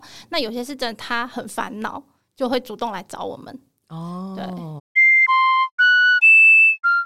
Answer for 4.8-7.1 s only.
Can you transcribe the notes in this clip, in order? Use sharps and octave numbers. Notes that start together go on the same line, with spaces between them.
C7
C6
F#6
E7
F6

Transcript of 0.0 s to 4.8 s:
嗯、那有些是真的，他很烦恼。就会主动来找我们哦，对，